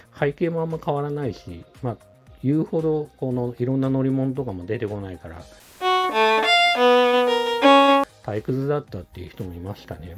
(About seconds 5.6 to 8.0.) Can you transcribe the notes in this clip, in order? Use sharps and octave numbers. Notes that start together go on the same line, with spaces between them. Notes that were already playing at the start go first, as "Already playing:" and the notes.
F#4
A3
F5
B3
A#4
C#4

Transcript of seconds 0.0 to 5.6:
背景もあんま変わらないし、まあ、言うほど、この、いろんな乗り物とかも出てこないから、